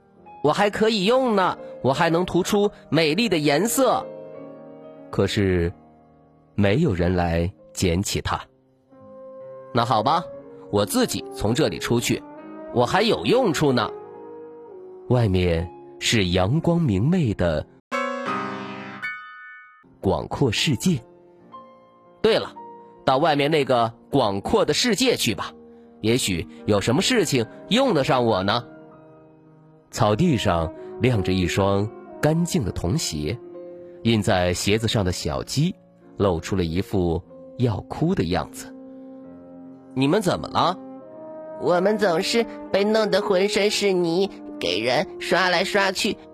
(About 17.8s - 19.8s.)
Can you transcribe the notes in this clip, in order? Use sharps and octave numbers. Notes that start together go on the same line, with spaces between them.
B3 C5 C#5 E6 C#7
G#2 C3 G3 D#6
F#6 A6 C#7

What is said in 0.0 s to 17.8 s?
：“我还可以用呢，我还能涂出美丽的颜色。”可是，没有人来捡起它。那好吧，我自己从这里出去，我还有用处呢。外面是阳光明媚的